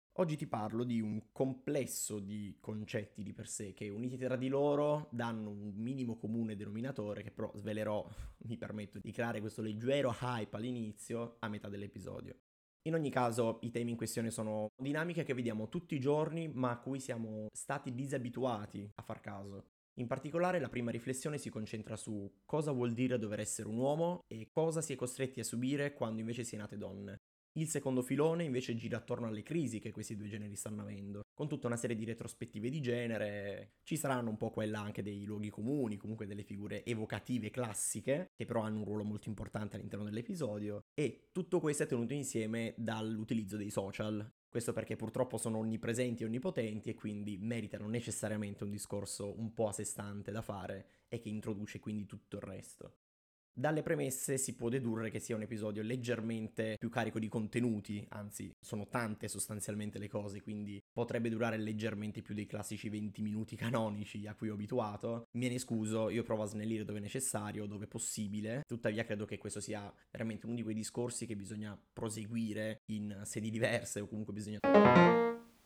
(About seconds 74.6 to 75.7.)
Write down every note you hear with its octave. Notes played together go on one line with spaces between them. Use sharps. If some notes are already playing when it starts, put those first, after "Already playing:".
C#4
G#3
B2
F3
A#3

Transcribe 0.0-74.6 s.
Oggi ti parlo di un complesso di concetti di per sé che uniti tra di loro danno un minimo comune denominatore che però svelerò, mi permetto di creare questo leggero hype all'inizio a metà dell'episodio. In ogni caso i temi in questione sono dinamiche che vediamo tutti i giorni ma a cui siamo stati disabituati a far caso. In particolare la prima riflessione si concentra su cosa vuol dire dover essere un uomo e cosa si è costretti a subire quando invece si è nate donne. Il secondo filone invece gira attorno alle crisi che questi due generi stanno avendo, con tutta una serie di retrospettive di genere, ci saranno un po' quella anche dei luoghi comuni, comunque delle figure evocative classiche, che però hanno un ruolo molto importante all'interno dell'episodio, e tutto questo è tenuto insieme dall'utilizzo dei social, questo perché purtroppo sono onnipresenti e onnipotenti e quindi meritano necessariamente un discorso un po' a sé stante da fare e che introduce quindi tutto il resto. Dalle premesse si può dedurre che sia un episodio leggermente più carico di contenuti, anzi sono tante sostanzialmente le cose, quindi potrebbe durare leggermente più dei classici 20 minuti canonici a cui ho abituato. Me ne scuso, io provo a snellire dove necessario, dove possibile, tuttavia credo che questo sia veramente uno di quei discorsi che bisogna proseguire in sedi diverse o comunque bisogna